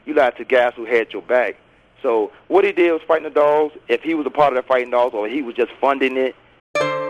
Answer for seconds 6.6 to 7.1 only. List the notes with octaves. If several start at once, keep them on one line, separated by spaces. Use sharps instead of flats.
D5
D3 C5